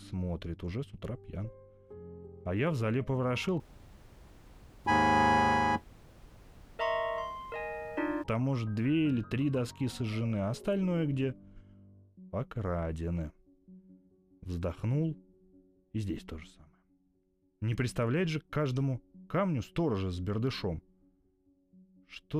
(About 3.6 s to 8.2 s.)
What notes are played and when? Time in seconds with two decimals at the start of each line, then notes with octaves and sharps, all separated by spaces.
4.87 D#2 G#2 G#5 B5
6.79 A#4 D#5 E5 A#5 C6 C#6
7.18 C6
7.52 A#4 D#5 G#5
7.97 D4 D#4 F4 D5